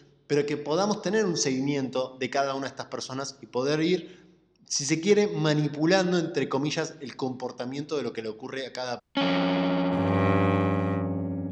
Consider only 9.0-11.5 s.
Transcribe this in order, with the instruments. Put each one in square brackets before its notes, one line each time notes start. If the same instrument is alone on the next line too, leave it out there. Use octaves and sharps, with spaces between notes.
[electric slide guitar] F2 C#4
[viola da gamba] G2